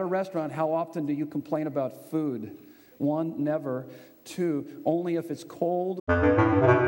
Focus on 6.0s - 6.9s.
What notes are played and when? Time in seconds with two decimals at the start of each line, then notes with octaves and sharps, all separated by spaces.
6.09 F2
6.23 G2
6.38 A2
6.52 G2
6.61 C3
6.67 B2